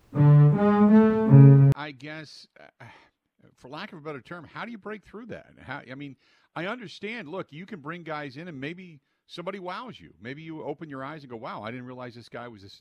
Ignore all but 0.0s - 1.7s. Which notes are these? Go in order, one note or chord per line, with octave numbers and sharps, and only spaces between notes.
D3
G#3
A3
C#3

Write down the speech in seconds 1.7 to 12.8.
I guess, uh, for lack of a better term, how do you break through that? How? I mean, I understand. Look, you can bring guys in, and maybe somebody wows you. Maybe you open your eyes and go, "Wow, I didn't realize this guy was this